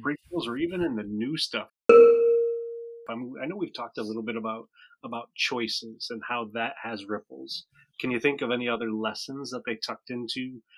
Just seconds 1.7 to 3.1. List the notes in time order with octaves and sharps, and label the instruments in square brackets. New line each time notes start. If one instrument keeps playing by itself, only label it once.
[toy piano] A#4